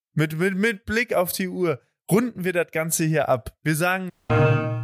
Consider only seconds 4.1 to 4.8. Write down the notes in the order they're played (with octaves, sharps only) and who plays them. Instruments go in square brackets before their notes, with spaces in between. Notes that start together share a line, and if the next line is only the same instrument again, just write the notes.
[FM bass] A#2 [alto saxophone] D#3
[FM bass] C#3
A#2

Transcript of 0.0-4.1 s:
Mit, mit, mit Blick auf die Uhr runden wir das Ganze hier ab. Wir sagen,